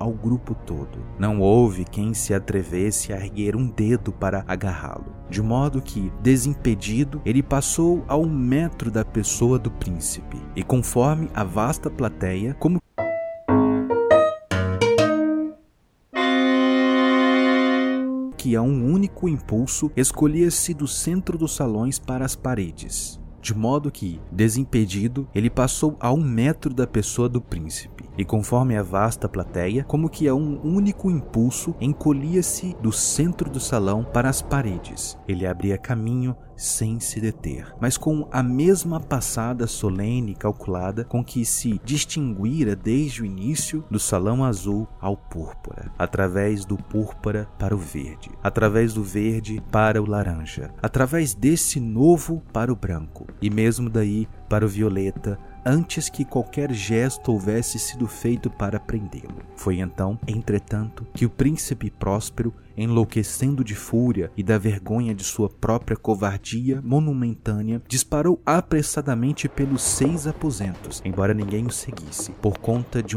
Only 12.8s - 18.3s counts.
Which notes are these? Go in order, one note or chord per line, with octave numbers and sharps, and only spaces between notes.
E5
G#1
A#4
D#5
F#2
A#4
D#4
C4 F4 F#4 D#5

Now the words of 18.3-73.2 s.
que a um único impulso, escolhia-se do centro dos salões para as paredes de modo que, desimpedido, ele passou a um metro da pessoa do príncipe, e conforme a vasta plateia, como que a um único impulso, encolhia-se do centro do salão para as paredes. Ele abria caminho sem se deter, mas com a mesma passada solene e calculada com que se distinguira desde o início do salão azul ao púrpura, através do púrpura para o verde, através do verde para o laranja, através desse novo para o branco, e mesmo daí para o violeta, antes que qualquer gesto houvesse sido feito para prendê-lo. Foi então, entretanto, que o príncipe próspero, enlouquecendo de fúria e da vergonha de sua própria covardia monumentânea, disparou apressadamente pelos seis aposentos, embora ninguém o seguisse, por conta de